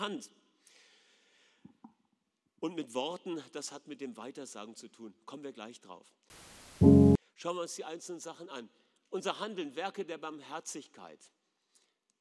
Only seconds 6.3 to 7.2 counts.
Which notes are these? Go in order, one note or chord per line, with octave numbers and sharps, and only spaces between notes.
F#2 C#3 G#3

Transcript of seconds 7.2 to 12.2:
Schauen wir uns die einzelnen Sachen an. Unser Handeln, Werke der Barmherzigkeit.